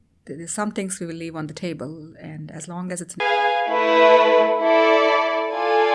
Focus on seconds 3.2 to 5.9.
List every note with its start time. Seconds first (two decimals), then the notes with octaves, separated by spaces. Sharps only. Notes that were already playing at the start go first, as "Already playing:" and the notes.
Already playing: G#4 B4 F5 G#5
3.69 A3 E4 B4
4.59 E4 A4 D5
5.50 F4 A4 D5 G#5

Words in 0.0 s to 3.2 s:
there's some things we will leave on the table, and as long as it's an